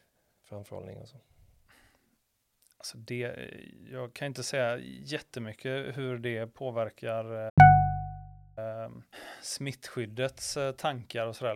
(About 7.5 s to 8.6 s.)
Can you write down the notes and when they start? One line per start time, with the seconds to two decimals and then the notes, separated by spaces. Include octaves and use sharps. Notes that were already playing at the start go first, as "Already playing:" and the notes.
7.58 G1 F#5